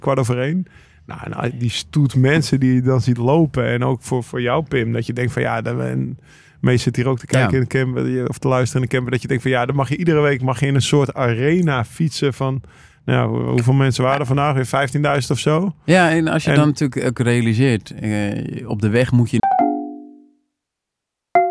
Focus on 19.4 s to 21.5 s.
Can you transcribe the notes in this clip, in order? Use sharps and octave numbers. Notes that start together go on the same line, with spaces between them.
G5
F#5
B3 D4 F4 G#4 F5
F#4 F5